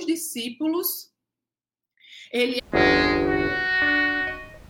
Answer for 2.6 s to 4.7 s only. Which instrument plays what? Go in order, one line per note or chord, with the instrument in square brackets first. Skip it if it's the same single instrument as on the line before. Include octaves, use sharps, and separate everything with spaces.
[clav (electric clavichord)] G1 E2 C#4 [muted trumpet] G#3
[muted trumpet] F#4
[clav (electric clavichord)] D4
D#5